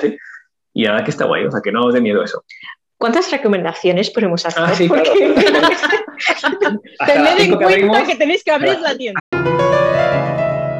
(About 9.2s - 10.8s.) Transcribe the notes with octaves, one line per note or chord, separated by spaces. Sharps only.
E2 C#3 F3 F4
B4
C#5
D5
D#5
E5
F5
D2 C#3 E3 E5
D#5
E5
E5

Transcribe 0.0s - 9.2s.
sí. Y la verdad que está guay, o sea, que no os dé miedo eso. ¿Cuántas recomendaciones podemos hacer? Ah, sí, Porque... Tened en cuenta que tenéis que abrir la tienda.